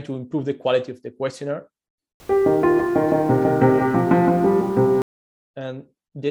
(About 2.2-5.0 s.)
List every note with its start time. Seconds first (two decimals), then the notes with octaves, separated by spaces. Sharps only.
2.29 G4
2.46 D#3
2.63 F4
2.79 F4
2.96 D#3
3.12 D#3
3.29 C3
3.45 D#3
3.61 C3
3.79 G4
3.94 F3
4.11 F3
4.28 F3
4.44 G3
4.61 G3
4.77 C3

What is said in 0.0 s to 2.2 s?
to improve the quality of the questionnaire.